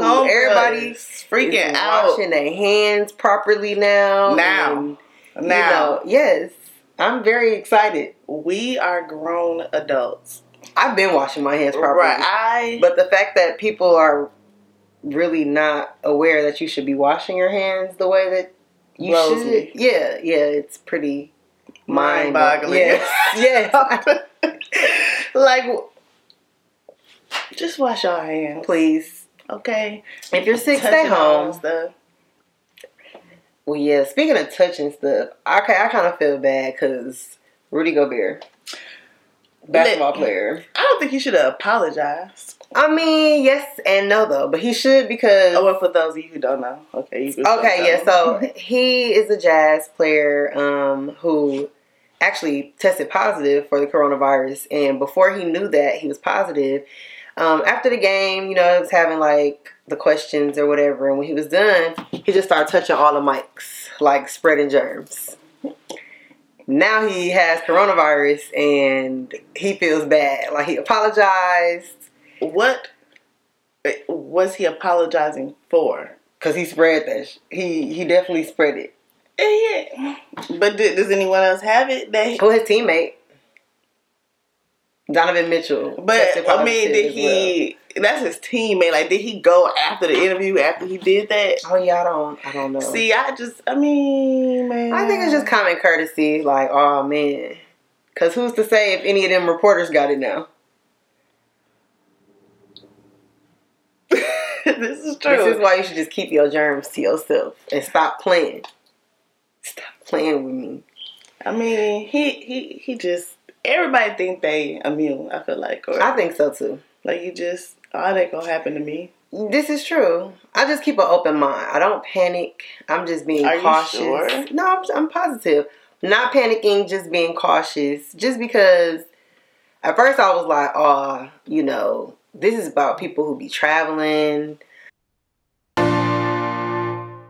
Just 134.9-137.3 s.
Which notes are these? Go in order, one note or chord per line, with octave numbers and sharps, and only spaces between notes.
A#2 F3 D4 F4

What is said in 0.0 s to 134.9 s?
Homegirls Everybody's freaking out. washing their hands properly now. Now. and, you Now, know, yes, I'm very excited. we are grown adults. I've been washing my hands properly. Right. I But the fact that people are really not aware that you should be washing your hands the way that you should. me. Yeah, yeah, it's pretty mind Mind-boggling. Yes, yes. like just wash your hands. Please, Okay. if you're sick, stay home. Stuff. Well, yeah. Speaking of touching stuff, okay, I kind of feel bad because Rudy Gobert, basketball Lit. player. I don't think he should have apologized. I mean, yes and no though, but he should because Oh, well, for those of you who don't know, okay. Okay, yeah. So he is a jazz player um, who actually tested positive for the coronavirus, and before he knew that he was positive, um, after the game, you know, he was having like the questions or whatever, and when he was done, he just started touching all the mics, like spreading germs. Now he has coronavirus, and he feels bad. Like he apologized what was he apologizing for? because he spread that. sh- He he definitely spread it. Yeah. But did, does anyone else have it? That Well, his teammate, Donovan Mitchell. but I mean, did he? That's his teammate. Like, did he go after the interview after he did that? Oh yeah, I don't, I don't know. See, I just, I mean, man, I think it's just common courtesy. Like, oh man, because who's to say if any of them reporters got it now? this is true. This is why you should just keep your germs to yourself and stop playing. Stop playing with me. I mean, he he he just. Everybody think they immune. I feel like, or I think so too. like you just, oh, that gonna happen to me. This is true. I just keep an open mind. I don't panic. I'm just being Are you cautious. sure? No, I'm, I'm positive. Not panicking, just being cautious. Just because at first I was like, oh, you know, this is about people who be traveling